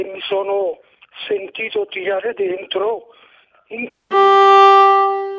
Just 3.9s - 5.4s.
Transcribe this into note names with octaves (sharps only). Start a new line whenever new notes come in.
G4